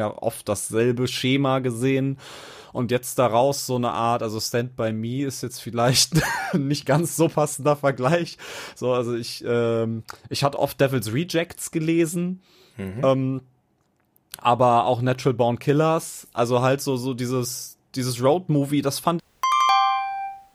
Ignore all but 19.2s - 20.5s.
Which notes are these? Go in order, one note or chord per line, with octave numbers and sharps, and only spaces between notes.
C6
D6
C6
G5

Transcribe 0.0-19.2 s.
ja oft dasselbe Schema gesehen und jetzt daraus so eine Art, also Stand by Me ist jetzt vielleicht nicht ganz so passender Vergleich. So, also ich, ähm, ich hatte oft Devil's Rejects gelesen. Mhm. Ähm, aber auch Natural Born Killers, also halt so so dieses dieses Road Movie, das fand